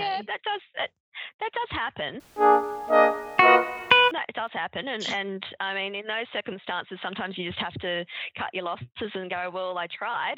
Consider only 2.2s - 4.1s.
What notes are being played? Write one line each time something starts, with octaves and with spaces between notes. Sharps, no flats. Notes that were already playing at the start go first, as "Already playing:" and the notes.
A#3 D4 G#4
A#3 D4 G#4 D#5
A#3 F4 F#4 B4 D#5
B4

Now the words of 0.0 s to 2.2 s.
Yeah, that does. That, that does happen.